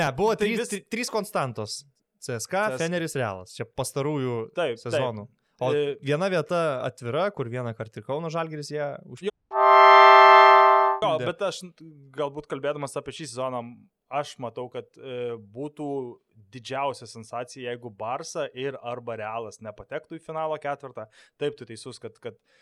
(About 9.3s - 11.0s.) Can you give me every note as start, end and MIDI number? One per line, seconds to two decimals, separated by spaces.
9.53 10.96 67
9.53 10.96 75
9.53 10.96 76
9.53 10.96 81
9.53 10.96 84